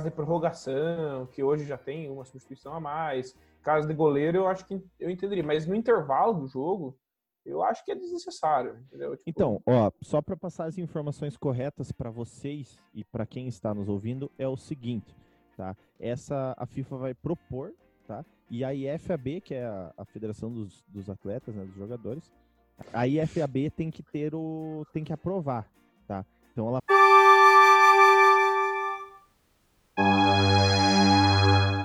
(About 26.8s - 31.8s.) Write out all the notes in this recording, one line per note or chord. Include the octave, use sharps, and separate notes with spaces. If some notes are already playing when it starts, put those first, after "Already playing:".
G4 A5 D6
G2 G#5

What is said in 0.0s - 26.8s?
de prorrogação, que hoje já tem uma substituição a mais, caso de goleiro, eu acho que eu entenderia. Mas no intervalo do jogo, eu acho que é desnecessário? Tipo, Então, ó, só para passar as informações corretas para vocês e para quem está nos ouvindo é o seguinte, tá? Essa a FIFA vai propor, tá? E a IFAB, que é a, a Federação dos, dos Atletas, né, dos jogadores, a IFAB tem que ter o tem que aprovar? Então ela